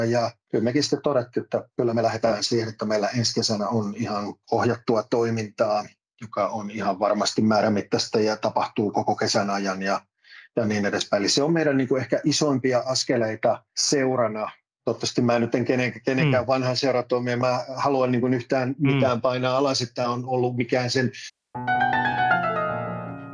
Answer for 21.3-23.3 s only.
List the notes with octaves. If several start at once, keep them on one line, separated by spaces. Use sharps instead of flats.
B2
F#5 F#6
B2
G5 G6
B2 A5 A6
G#5 G#6
B2
F#5 F#6
F3 F5 F6
E5 E6
A3
D#5 D#6
A#2
F3
C#3